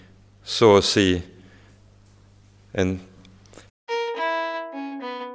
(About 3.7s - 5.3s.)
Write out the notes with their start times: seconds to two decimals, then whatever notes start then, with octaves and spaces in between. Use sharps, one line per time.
3.88 A#4
4.16 E4
4.73 C#4
5.01 B3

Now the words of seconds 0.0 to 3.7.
så å si en,